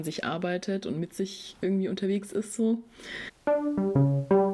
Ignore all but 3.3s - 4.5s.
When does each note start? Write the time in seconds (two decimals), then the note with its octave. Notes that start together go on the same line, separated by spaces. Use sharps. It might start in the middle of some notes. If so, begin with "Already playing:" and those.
3.47 D4
3.78 G3
3.95 C#3
4.31 G3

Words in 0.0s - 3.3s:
sich arbeitet und mit sich irgendwie unterwegs ist so.